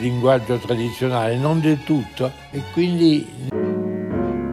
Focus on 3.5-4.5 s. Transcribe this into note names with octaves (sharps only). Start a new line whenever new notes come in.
G#2 F#3 A3
C#2 B2 A3 C#4 F4